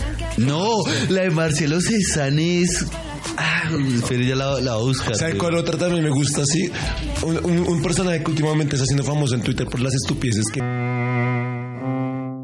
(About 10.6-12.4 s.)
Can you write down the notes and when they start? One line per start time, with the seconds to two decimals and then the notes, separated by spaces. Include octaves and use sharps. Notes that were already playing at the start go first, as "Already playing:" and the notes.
Already playing: B2
11.76 C3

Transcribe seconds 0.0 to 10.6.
No, la de Marcelo Cezanne es... Ah, pero ya la, la voy a buscar. ¿Sabe pero- cuál otra también me gusta así? Un, un, un personaje que últimamente está siendo famoso en Twitter por las estupideces que